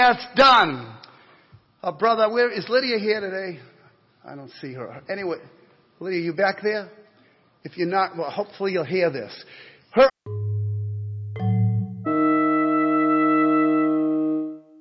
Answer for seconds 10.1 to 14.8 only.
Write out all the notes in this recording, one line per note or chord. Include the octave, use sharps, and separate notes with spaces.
G#2
A2 F#3
D#3 E5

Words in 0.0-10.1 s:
has done. Uh, brother, where is Lydia here today? I don't see her. Anyway, Lydia, you back there? If you're not, well, hopefully you'll hear this. Her